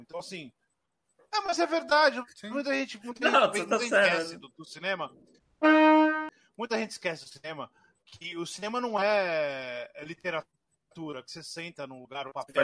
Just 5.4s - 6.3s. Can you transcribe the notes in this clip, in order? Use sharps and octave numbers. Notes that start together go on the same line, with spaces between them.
D#4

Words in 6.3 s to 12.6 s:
Muita gente esquece do cinema. Que o cinema não é, é literatura que você senta num lugar, um papel.